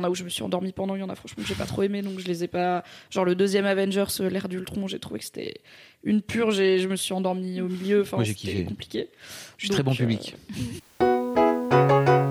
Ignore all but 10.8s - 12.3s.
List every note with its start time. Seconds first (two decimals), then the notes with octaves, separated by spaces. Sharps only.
11.00 B3 F#4
11.35 B3 E4 G#4
11.71 C#3 F#4 B4
11.89 G#4 C#5
12.06 C#3 F#4 B4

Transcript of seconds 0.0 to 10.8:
a où je me suis endormie pendant, il y en a franchement que j'ai pas trop aimé donc je les ai pas. Genre le deuxième Avengers euh, l'ère d'Ultron j'ai trouvé que c'était une purge et je me suis endormie au milieu. Enfin Moi, j'ai c'était kiffé. compliqué. Je suis très bon euh, public.